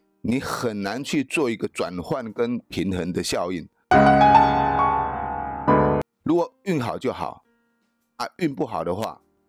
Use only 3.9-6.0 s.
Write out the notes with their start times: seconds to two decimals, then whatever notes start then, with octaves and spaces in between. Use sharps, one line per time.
3.91 C#2 C#3 G#3 F#5
4.06 F#5
4.21 G#5
4.35 A5
4.79 C#6
5.67 D2 D3 G#3 B3 D4 B5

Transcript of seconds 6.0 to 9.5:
如果运好就好，啊，运不好的话，